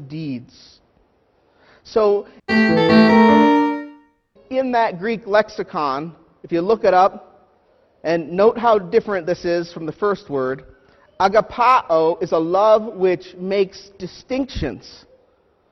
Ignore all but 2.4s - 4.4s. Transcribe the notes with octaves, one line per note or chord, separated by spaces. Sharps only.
A3 G4
E3
A4
A3 G4
A3 A#4
D4